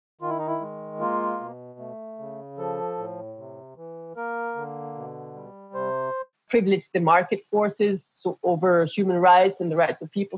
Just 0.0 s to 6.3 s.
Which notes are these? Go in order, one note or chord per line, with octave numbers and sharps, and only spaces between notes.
D#3 F4
E4
D#4
E4
G#3
A#3 F4
B2
A3
C#3
F3 A4
A2
C3
E3
A#3 A#4
D3
B2
G3
C3 C5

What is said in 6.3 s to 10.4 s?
privileged the market forces over human rights and the rights of people.